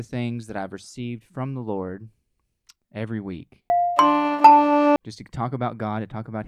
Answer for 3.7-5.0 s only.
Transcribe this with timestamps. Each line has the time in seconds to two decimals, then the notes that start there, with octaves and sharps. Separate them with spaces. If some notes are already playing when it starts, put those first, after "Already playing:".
Already playing: F5
3.99 D4 C6
4.44 D4 A5